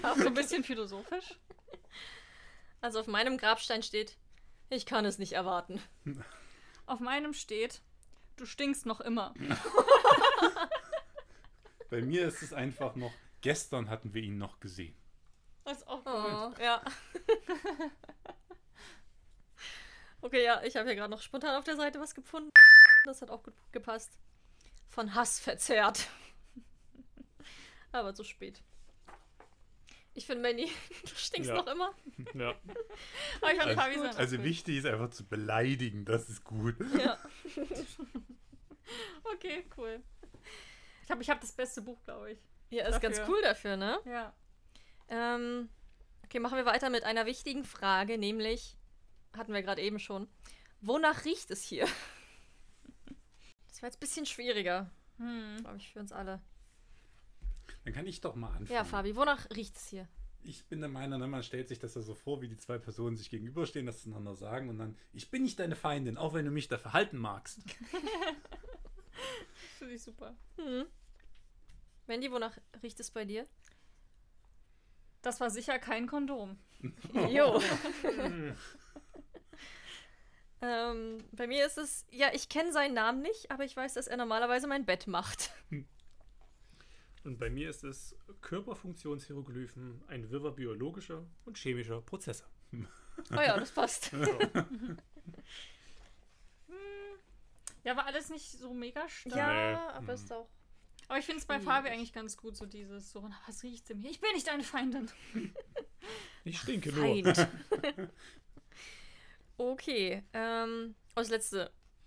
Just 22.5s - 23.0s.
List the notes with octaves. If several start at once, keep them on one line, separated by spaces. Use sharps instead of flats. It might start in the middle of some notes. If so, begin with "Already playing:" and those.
A6